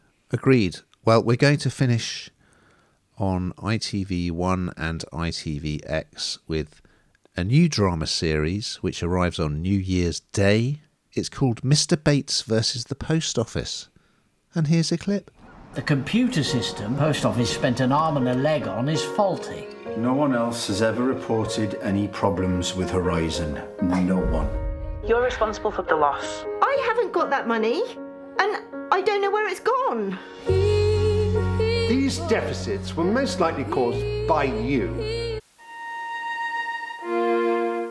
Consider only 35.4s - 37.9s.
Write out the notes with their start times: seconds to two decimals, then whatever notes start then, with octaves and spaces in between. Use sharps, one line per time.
35.65 A#5
37.02 A#3 F4